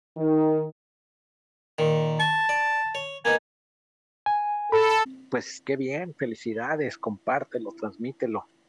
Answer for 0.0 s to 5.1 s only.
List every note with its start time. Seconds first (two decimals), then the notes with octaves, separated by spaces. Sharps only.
0.17 D#3
1.78 A#2 D#3
2.20 A5 C#6
2.49 D5
2.95 C#5
3.25 A#3 B3 D#4 G#5
4.26 G#5
4.72 A4 B5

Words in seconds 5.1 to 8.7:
pues qué bien, felicidades, compártelo, transmítelo.